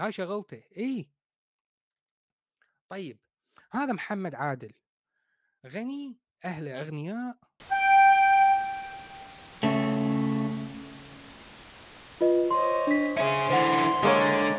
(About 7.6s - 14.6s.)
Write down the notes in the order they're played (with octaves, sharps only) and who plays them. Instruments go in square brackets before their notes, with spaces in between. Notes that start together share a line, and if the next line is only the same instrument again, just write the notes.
[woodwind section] G5
[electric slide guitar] C#3 A3
[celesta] F4 B4 D#5
[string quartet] C5 C#5 D#5 [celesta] C6
[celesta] D4 B6
[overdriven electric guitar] C#4 G#4 [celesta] E5 [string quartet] C6
[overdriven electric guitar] D3 E3 [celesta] C5 F#5
[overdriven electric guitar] D3 [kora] G#3 A#3 C#5